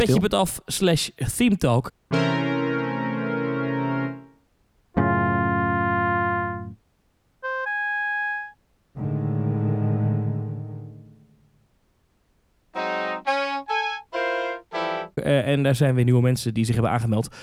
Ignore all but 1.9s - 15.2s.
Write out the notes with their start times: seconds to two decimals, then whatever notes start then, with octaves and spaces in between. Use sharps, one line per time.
2.11 C3 E3 A3 C#4 A#4 C5
4.97 F#2 A2 C#3 F4
7.44 C5
7.66 G#5
8.96 A2 D3 D#3 G#3
12.76 F#3 G#3 C4 D#4
13.27 C#4
13.68 A4 G#5
14.14 E4 F4 A#4 C5
14.73 E3 F3 G3 E4 G4 A4